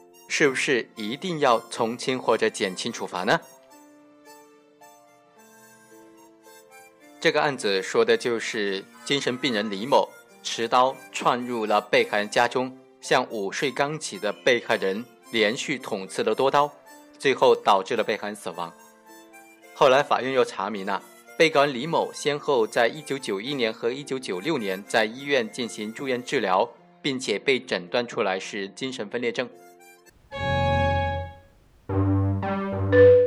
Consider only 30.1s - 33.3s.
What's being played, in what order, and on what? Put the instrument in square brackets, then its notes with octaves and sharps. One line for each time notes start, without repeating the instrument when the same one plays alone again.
[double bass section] F1 D#2 [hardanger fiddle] C#5 [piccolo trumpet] G#5
[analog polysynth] G2
G3
G2
[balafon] B4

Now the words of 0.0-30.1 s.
是不是一定要从轻或者减轻处罚呢？这个案子说的就是精神病人李某持刀窜入了被害人家中，向午睡刚起的被害人连续捅刺了多刀，最后导致了被害人死亡。后来法院又查明了，被告人李某先后在1991年和1996年在医院进行住院治疗，并且被诊断出来是精神分裂症。